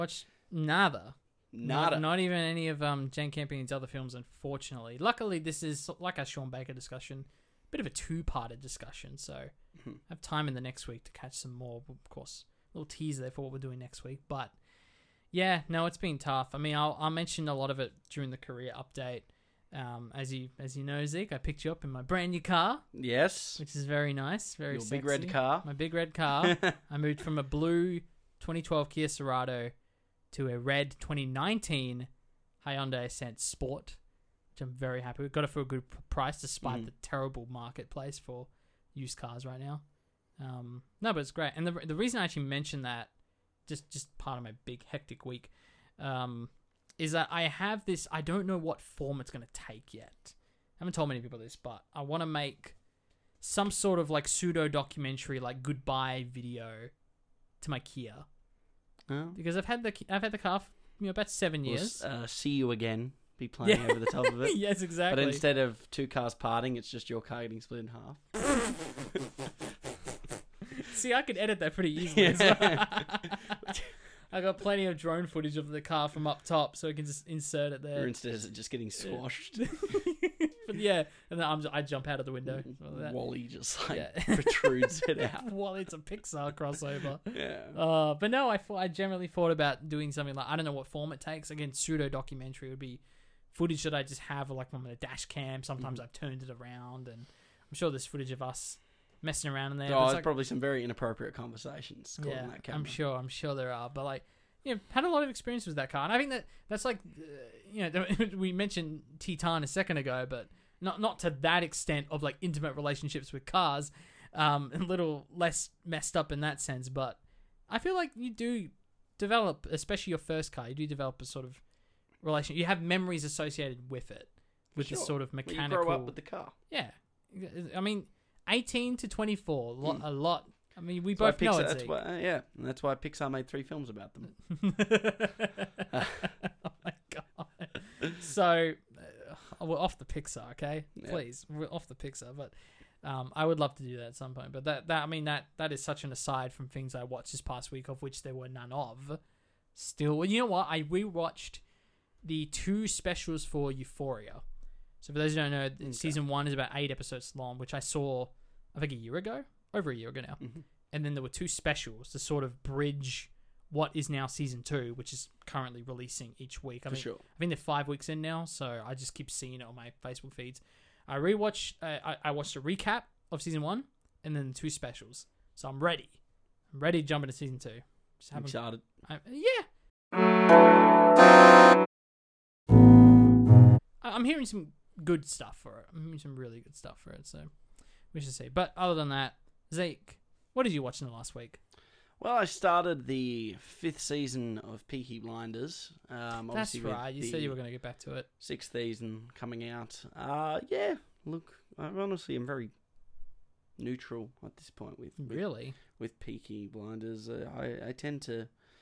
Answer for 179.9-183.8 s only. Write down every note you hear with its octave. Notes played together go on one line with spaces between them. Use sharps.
F#3 A3
E3 D4
F#3 C4 D#4 F4
A1 B3
G#2 B2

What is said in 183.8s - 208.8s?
I- I'm hearing some good stuff for it. I'm hearing some really good stuff for it. So we should see. But other than that, Zeke, what did you watch in the last week? Well, I started the fifth season of Peaky Blinders. Um, That's obviously right. You said you were going to get back to it. sixth season coming out. Uh, yeah. Look, I honestly am very neutral at this point with with, Really? with Peaky Blinders. Uh, I I tend to